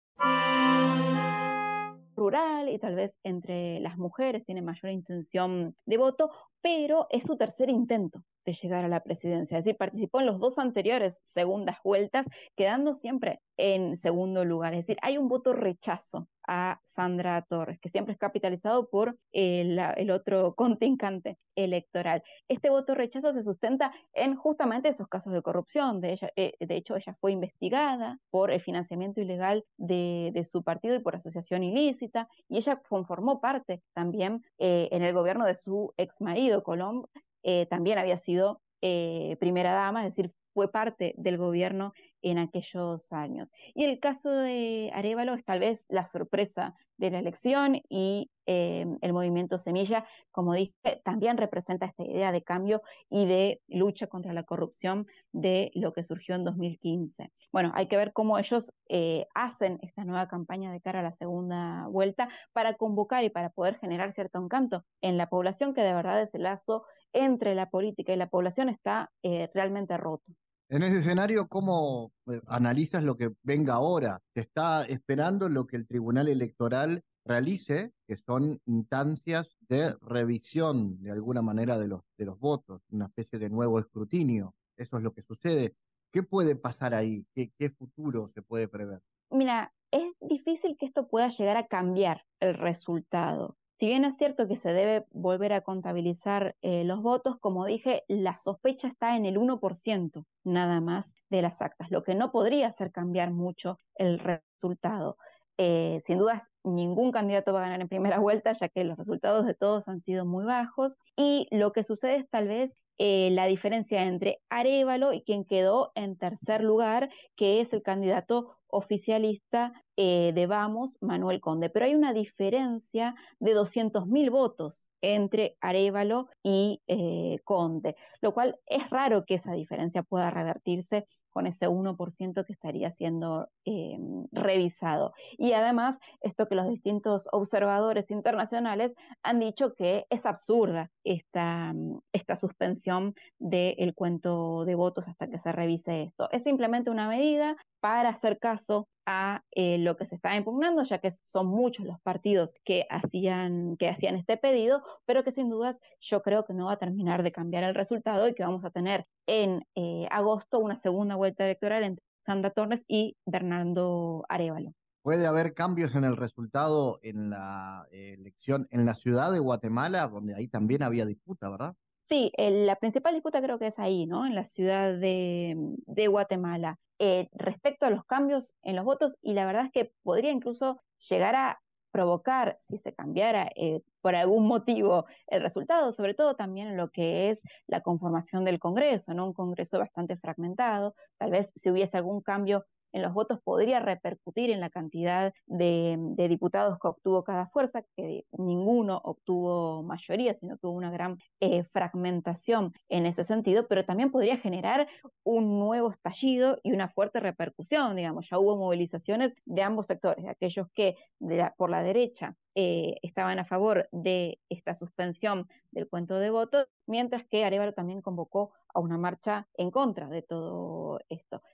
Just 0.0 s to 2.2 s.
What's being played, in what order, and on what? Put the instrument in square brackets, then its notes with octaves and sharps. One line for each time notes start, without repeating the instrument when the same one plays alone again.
[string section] E3 C4 [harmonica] D5 B5 F6
[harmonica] G#4